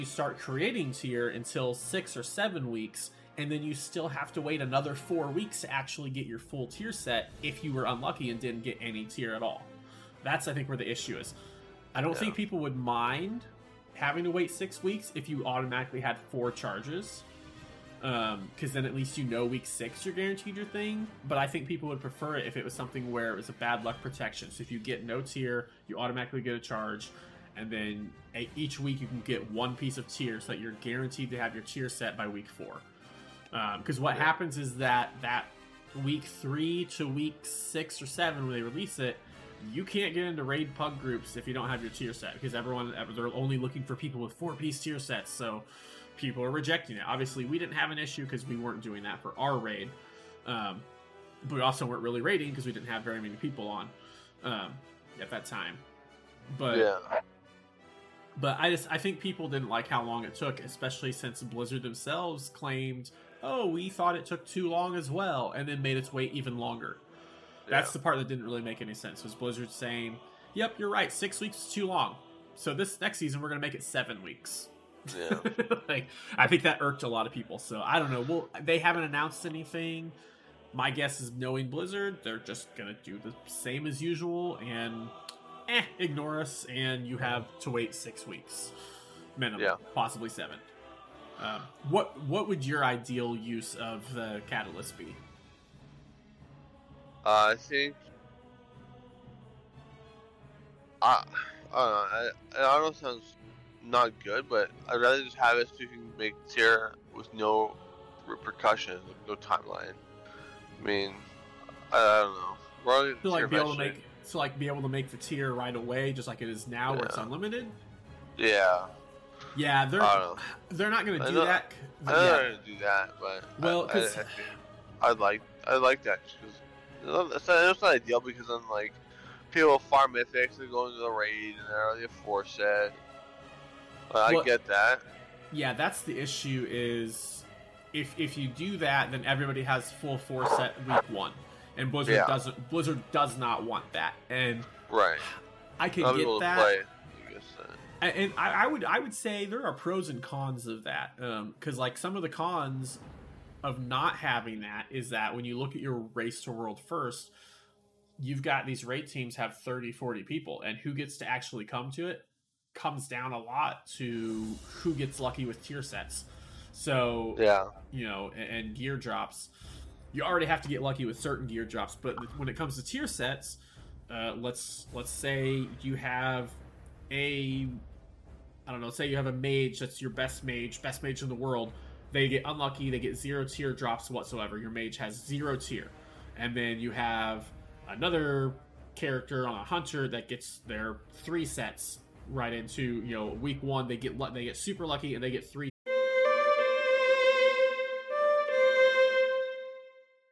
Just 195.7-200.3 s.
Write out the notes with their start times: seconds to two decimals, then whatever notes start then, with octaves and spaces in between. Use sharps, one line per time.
195.88 C5
196.25 D5
196.62 C5
198.12 D5
198.50 C5